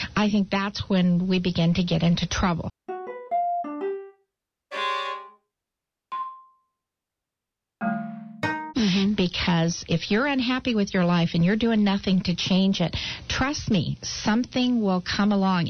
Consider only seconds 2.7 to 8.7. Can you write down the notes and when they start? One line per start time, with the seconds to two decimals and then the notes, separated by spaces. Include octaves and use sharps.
2.88 F#4
3.07 B4
3.31 F5
3.64 D4
3.81 G4
4.71 G#3 G4 C#5 D5
6.12 C6
7.81 D#3 G3 A3
8.43 D#4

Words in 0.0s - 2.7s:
I think that's when we begin to get into trouble.